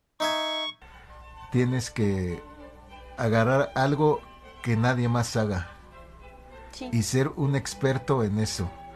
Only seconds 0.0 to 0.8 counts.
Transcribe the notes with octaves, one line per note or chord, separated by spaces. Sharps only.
D#4 E5 G#5 C#6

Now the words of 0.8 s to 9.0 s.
tienes que agarrar algo que nadie más haga. Y ser un experto en eso.